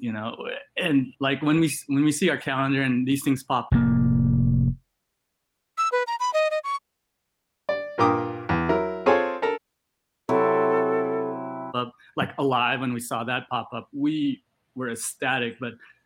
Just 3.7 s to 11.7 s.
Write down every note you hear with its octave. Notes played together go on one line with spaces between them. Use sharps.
F1 A2 A#3
E6
B4
A#5
B5
D#5
D#5
C#6
D5
G2 A#2 A#4 G5 D6 D#6
E2
F#3 E4 A#4
C4 F4 G#4 A4 C#5 G#5
A4 A#4 A#5
C3 F#3 E4 A4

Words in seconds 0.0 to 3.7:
You know, and like when we when we see our calendar and these things pop